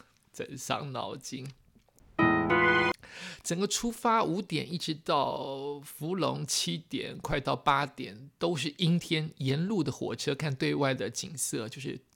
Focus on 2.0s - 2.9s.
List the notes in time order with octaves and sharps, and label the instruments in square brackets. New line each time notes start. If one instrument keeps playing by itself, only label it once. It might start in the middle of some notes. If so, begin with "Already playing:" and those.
[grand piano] E2 A2 G#3 [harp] E4 [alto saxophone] D#5
[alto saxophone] B3 [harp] F4 [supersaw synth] B4 C6